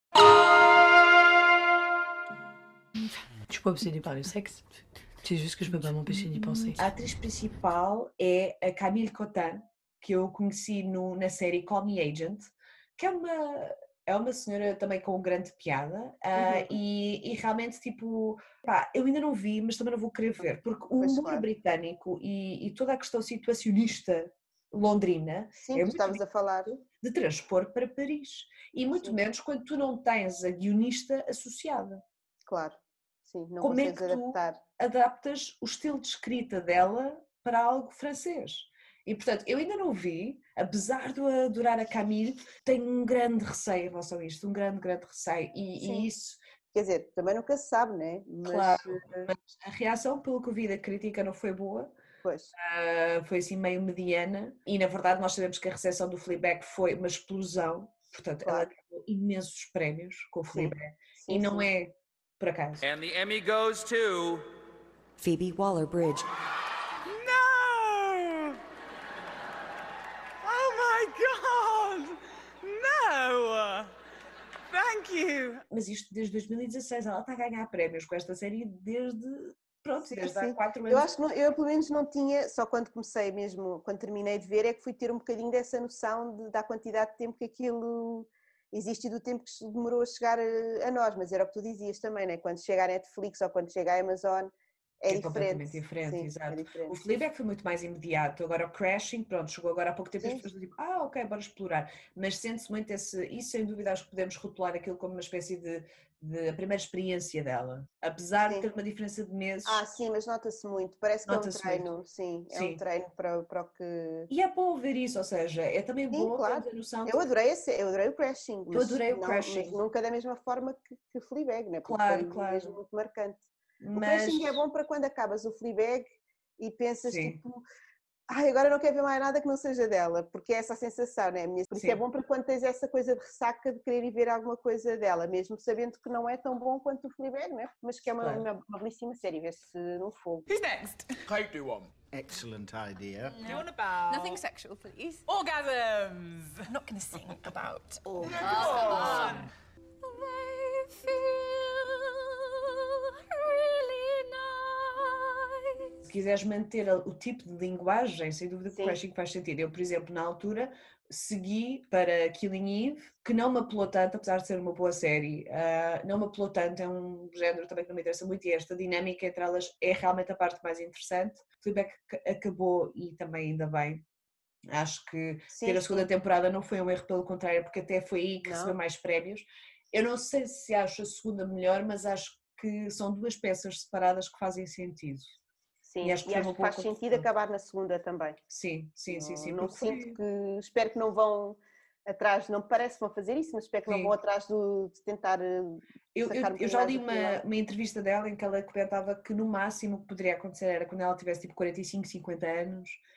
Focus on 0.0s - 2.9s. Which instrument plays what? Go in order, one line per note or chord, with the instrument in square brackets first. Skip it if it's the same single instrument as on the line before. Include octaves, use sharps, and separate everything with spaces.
[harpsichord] D#4 G#4 [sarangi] F4 [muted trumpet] F5 [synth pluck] A5 A#5 D#6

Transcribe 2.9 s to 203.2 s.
Je suis pas obsédée par le sexe. C'est juste que je peux pas m'empêcher d'y penser. A atriz principal é a Camille Cotin, que eu conheci no- na série Call Me Agent, que é uma, é uma senhora também com grande piada ah, Uhum. e, e realmente, tipo, pá, eu ainda não vi, mas também não vou querer ver, porque o humor claro. britânico e, e toda a questão situacionista londrina Sim, é estavas a falar. de transpor para Paris. E muito menos quando tu não tens a guionista associada. Claro, sim, não Como é que tu adaptar. adaptas o estilo de escrita dela para algo francês? E portanto, eu ainda não vi, apesar de eu adorar a Camille, tenho um grande receio em relação a isto, um grande, grande receio. E, e isso, Quer dizer, também nunca se sabe, né? Mas, claro, eh, mas a reação, pelo que eu vi da crítica, não foi boa. Pois. Ah, foi assim meio mediana. E na verdade, nós sabemos que a recepção do Fleabag foi uma explosão. Portanto, ela ganhou imensos prémios com o Fleabag. Sim, e não sim. é por acaso. And the Emmy goes to. Phoebe Waller Bridge. No! Oh my god! No! Thank you! Mas isto desde 2016, ela está a ganhar prémios com esta série desde pronto, Sim, desde sim. há quatro anos. Eu acho que não- eu pelo menos não tinha, só quando comecei mesmo, quando terminei de ver, é que fui ter um bocadinho dessa noção de- da quantidade de tempo que aquilo existe do tempo que demorou a chegar a, a nós, mas era o que tu dizias também, né? quando chega à Netflix ou quando chega à Amazon é, é completamente diferente, Sim, exato. é diferente. O Fleabag foi muito mais imediato, agora o Crashing, pronto, chegou agora há pouco tempo e as Sim. pessoas tipo, ah, ok, bora explorar. Mas sente-se muito esse, e sem dúvida acho que podemos rotular aquilo como uma espécie de, de a primeira experiência dela, apesar de Sim. ter uma diferença de meses. Ah, sim, mas nota-se muito, parece que é um treino, muito. sim, é Sim. um treino para, para o que... E é bom ver isso, ou seja, é também Sim, bom claro. termos a noção de Eu adorei, esse, eu adorei o Crashing. Eu adorei o não- Crashing. Nunca da mesma forma que, que Fleabag, né? Porque Claro, foi claro. mesmo muito marcante. O Mas- Crashing é bom para quando acabas o Fleabag e pensas Sim. tipo, ai, agora não quero ver mais nada que não seja dela, porque é essa a sensação, né? Por isso Sim. é bom para quando tens essa coisa de ressaca de querer ir ver alguma coisa dela, mesmo sabendo que não é tão bom quanto o Fleabag, né? Mas que é uma, Claro. uma, uma belíssima série, vê-se no fogo. Who's next? Kate do one. Excellent idea. Do you want about Nothing sexual, please. orgasms? I'm not going to sing about Oh, orgasms. come se quiseres manter o tipo de linguagem, sem dúvida que o Crashing faz sentido. Eu, por exemplo, na altura, segui para Killing Eve, que não me apelou tanto, apesar de ser uma boa série, ah, não me apelou tanto, é um género também que não me interessa muito e esta dinâmica entre elas é realmente a parte mais interessante. Fleabag ac- acabou e também ainda bem. Acho que Sim, ter a segunda sim. temporada não foi um erro, pelo contrário, porque até foi aí que Não. recebeu mais prémios. Eu não sei se acho a segunda melhor, mas acho que são duas peças separadas que fazem sentido. Sim, E e acho acho que foi uma que faz sentido acabar na segunda também. Sim, sim, sim, sim. Não, não foi- sinto que. Espero que não vão atrás, não parece que vão fazer isso, mas espero que não Sim. vão atrás do, de tentar. eh, Eu, eu, um eu já li uma, uma entrevista dela em que ela comentava que no máximo o que poderia acontecer era quando ela tivesse tipo 45, 50 anos,